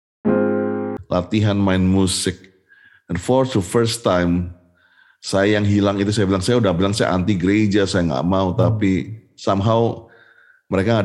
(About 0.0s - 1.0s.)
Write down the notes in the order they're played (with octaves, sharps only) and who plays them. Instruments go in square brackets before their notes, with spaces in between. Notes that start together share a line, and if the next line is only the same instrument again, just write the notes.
[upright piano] G#2 F3 G#3 C4 F4